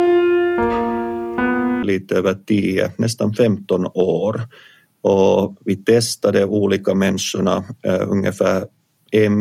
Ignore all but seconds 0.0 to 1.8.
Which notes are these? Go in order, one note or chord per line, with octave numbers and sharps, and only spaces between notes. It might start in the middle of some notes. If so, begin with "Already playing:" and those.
Already playing: F4
A#3
B3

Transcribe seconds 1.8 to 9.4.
lite över 10, nästan 15 år och vi testade olika människorna, eh, ungefär en